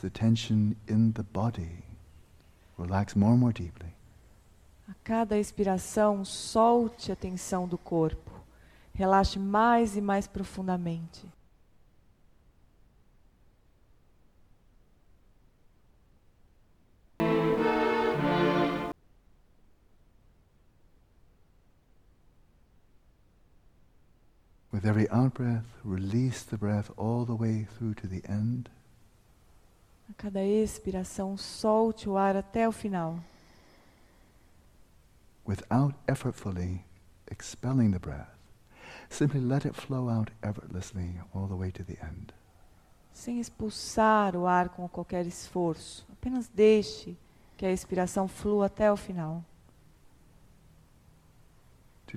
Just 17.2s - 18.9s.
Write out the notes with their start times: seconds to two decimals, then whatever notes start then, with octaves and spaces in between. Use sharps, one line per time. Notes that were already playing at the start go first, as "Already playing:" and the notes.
Already playing: E3 A3 C4 E4
17.57 A#3 D#4 F#4 A4
18.16 D3 F3 A3 D4 F4